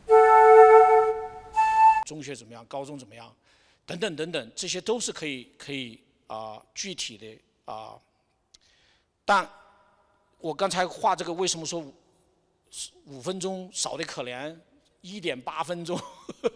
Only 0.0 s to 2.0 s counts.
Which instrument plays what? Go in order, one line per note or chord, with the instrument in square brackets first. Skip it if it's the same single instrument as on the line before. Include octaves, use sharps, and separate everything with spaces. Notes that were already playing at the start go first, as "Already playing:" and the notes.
[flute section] A4 F#5
A5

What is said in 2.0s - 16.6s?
中学怎么样？高中怎么样？等等等等，这些都是可以可以啊具体的啊但我刚才画这个，为什么说五五分钟少的可怜？一点八分钟，